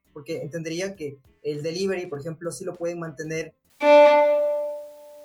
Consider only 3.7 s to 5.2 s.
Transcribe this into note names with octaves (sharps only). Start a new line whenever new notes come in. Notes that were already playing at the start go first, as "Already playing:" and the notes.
D4